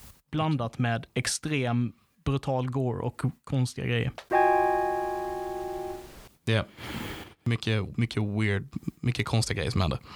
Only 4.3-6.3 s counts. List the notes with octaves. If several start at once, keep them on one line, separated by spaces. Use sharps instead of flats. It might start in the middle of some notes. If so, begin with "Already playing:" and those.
F4 F#4 D#5 G5 G#5 G#6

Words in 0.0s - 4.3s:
Blandat med extrem brutal gore och konstiga grejer.